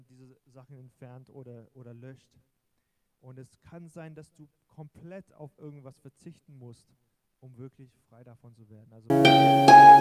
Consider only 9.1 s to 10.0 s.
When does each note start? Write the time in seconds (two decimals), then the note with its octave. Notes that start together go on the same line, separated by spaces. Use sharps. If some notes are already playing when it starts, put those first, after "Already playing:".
Already playing: C#3 E3
9.25 G5
9.68 G#5